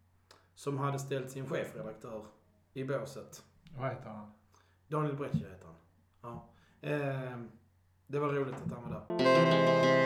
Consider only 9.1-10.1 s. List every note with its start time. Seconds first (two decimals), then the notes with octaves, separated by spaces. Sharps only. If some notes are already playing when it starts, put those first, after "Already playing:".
Already playing: F3 A3
9.19 C3
9.25 C5
9.35 E3
9.45 C5
9.51 G#3
9.67 C3
9.83 C3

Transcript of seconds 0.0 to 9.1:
Som hade ställt sin chefredaktör i båset. Vad heter han? Daniel Breccia heter han. Ja. Eh, det var roligt att han var där.